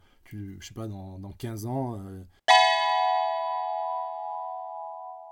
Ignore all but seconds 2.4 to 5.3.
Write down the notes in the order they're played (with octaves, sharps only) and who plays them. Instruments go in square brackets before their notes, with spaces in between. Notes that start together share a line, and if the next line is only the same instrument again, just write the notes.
[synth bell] E5 F#5 G#5 B5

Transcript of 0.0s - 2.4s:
tu, je sais pas, dans, dans 15 ans, euh,